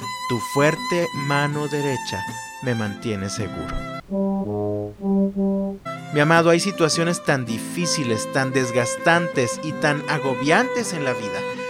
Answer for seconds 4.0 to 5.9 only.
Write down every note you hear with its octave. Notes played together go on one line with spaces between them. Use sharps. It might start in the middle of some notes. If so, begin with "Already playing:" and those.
G3
G#2
G3
G3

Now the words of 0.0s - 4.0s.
tu fuerte mano derecha me mantiene seguro.